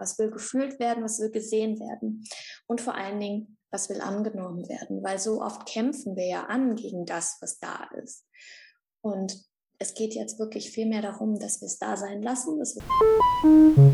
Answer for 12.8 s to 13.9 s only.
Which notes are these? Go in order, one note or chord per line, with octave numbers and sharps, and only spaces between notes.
C6
A4
B5
D#4
C#3